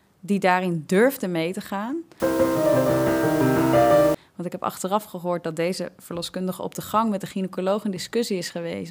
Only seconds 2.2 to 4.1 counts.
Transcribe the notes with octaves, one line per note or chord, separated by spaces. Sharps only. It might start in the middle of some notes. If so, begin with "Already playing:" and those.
C2 C5
C2 C5
D#3 D#5
D5
C3 C5
C2 D5
C2
D#3
C3
C2
C2 D5 F5
D#3 D5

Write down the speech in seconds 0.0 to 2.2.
die daarin durfden mee te gaan.